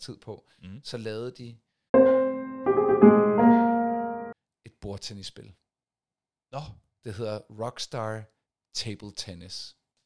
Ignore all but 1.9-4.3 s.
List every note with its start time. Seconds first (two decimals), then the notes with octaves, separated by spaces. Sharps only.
1.94 C4 C5
2.66 G4
2.77 G#4
2.89 G4
3.02 G#3 G#4
3.38 A#3 A#4